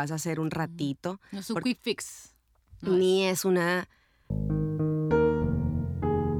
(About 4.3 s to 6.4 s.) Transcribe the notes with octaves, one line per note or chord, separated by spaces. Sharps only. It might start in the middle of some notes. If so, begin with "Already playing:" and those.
Already playing: G#1
D#3
D#3
D#2 A#4
F1
F1
D#2 G#4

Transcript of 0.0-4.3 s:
vas a hacer un ratito. No es un quick fix. ni es una